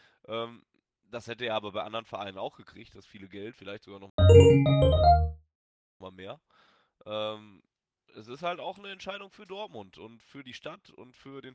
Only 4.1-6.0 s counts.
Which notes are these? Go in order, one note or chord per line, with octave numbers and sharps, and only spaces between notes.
F#2 D#5
A#4
C#3
A#4
C#3
C#3 D#5
D#2 C5
D#5
D#2
F5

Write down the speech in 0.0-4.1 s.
ähm, das hätte er aber bei anderen Vereinen auch gekriegt, das viele Geld, vielleicht sogar noch